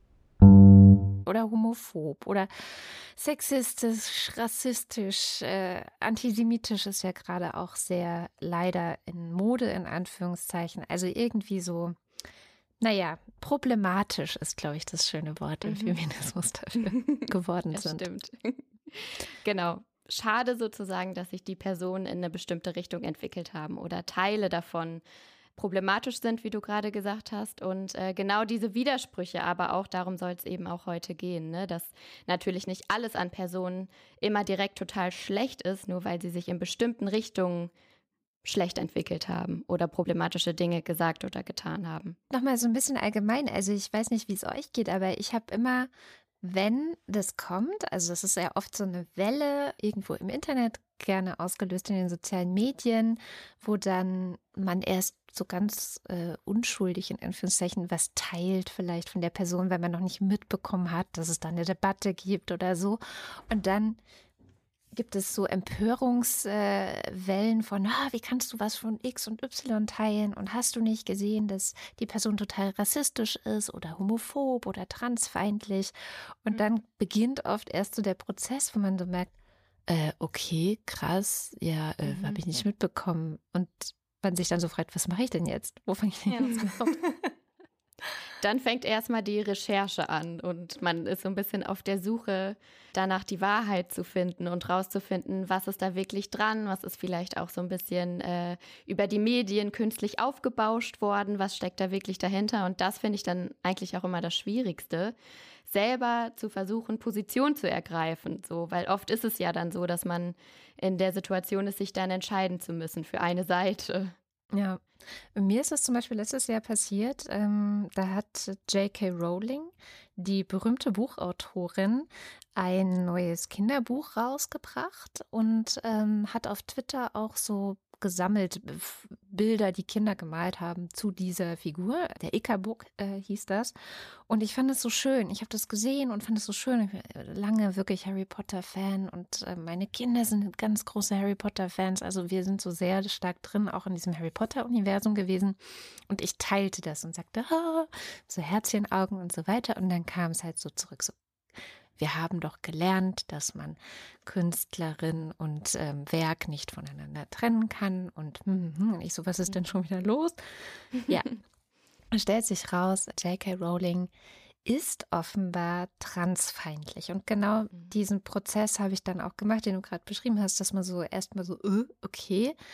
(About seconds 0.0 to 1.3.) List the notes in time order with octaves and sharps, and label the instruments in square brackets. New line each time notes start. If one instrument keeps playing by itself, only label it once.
[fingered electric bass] G2